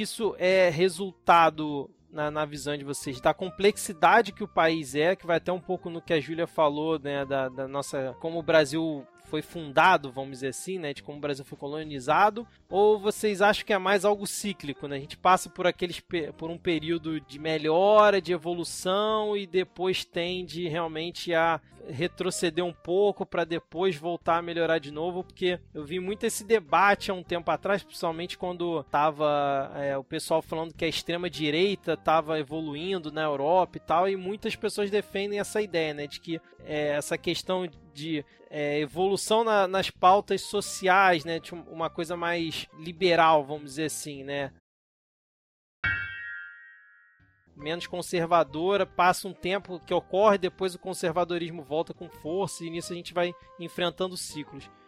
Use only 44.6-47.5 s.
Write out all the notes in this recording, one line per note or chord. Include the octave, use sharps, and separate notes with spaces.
F6 G6 G#6 A#6 C#7 E7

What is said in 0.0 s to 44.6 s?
que isso é resultado na, na, visão de vocês, da complexidade que o país é, que vai até um pouco no que a Júlia falou, né, da, da nossa, como o Brasil foi fundado, vamos dizer assim, né, de como o Brasil foi colonizado, ou vocês acham que é mais algo cíclico, né? A gente passa por aqueles por um período de melhora, de evolução e depois tende realmente a retroceder um pouco para depois voltar a melhorar de novo, porque eu vi muito esse debate há um tempo atrás, principalmente quando tava é, o pessoal falando que a extrema direita estava evoluindo na Europa e tal, e muitas pessoas defendem essa ideia, né, de que é, essa questão de é, evolução na, nas pautas sociais, né? De uma coisa mais liberal, vamos dizer assim, né?